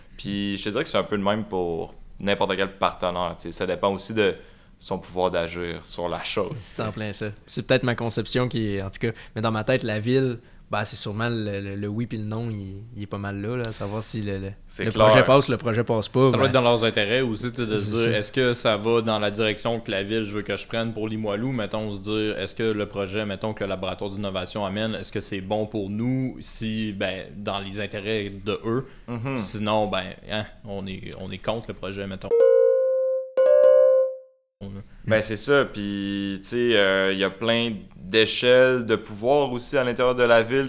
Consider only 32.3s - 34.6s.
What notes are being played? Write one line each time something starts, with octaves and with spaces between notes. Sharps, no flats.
A#4
C5
C5
D5
C5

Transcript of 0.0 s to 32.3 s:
Puis je te dirais que c'est un peu le même pour n'importe quel partenaire. Ça dépend aussi de son pouvoir d'agir sur la chose. C'est ça. C'est peut-être ma conception qui est, en tout cas, mais dans ma tête, la ville, bah, c'est sûrement le, le- le oui puis le non, il, il est pas mal là, là, à savoir si le, le, projet passe, le projet passe pas. Ça doit ben, être dans leurs intérêts aussi, de se dire est-ce que ça va dans la direction que la ville je veux que je prenne pour Limoilou, mettons, se dire est-ce que le projet, mettons, que le laboratoire d'innovation amène, est-ce que c'est bon pour nous? Si, ben, dans les intérêts de eux, Mhm. sinon, ben, hein, on, est, on est contre le projet, mettons.